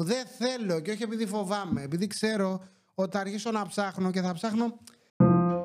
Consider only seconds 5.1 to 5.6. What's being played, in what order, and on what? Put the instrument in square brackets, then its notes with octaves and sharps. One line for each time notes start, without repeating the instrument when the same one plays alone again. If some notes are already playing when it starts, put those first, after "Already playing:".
[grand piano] F3